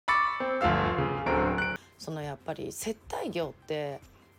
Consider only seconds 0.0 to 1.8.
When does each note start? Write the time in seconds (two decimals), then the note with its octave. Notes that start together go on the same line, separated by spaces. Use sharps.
0.08 B5 C#6 D6 E6 A6 C#7
0.40 C4
0.61 G1 D2 F3 F5 E6
0.98 C#3
1.26 D1 D3 C4 A#5 D7
1.58 F#6 D7